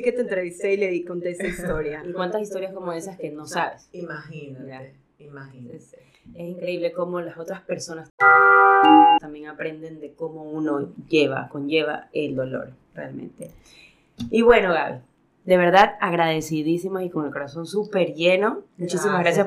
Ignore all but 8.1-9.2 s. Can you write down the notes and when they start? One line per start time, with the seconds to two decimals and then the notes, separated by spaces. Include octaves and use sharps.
8.20 G4 B4 G5 D#6 F6 B6
8.83 D#4 G#5 F7